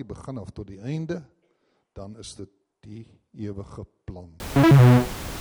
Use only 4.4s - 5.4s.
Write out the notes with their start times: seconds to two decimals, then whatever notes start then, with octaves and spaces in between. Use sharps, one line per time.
4.56 C#3
4.64 E4
4.71 C#3
4.79 B2